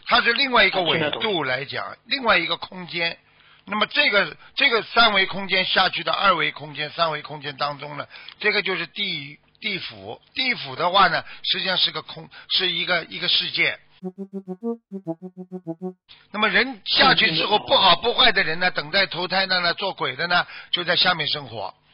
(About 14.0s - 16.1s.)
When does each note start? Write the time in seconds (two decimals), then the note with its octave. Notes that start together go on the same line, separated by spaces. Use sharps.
14.02 F#3
14.17 G3
14.32 G3
14.47 F#3
14.62 A#3
14.91 G3
15.06 E3
15.21 F#3
15.36 F#3
15.51 F#3
15.66 E3
15.81 F#3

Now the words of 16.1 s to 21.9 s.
那么人下去之后，嗯不好不坏的人呢，等待投胎的呢，做鬼的呢，就在下面生活，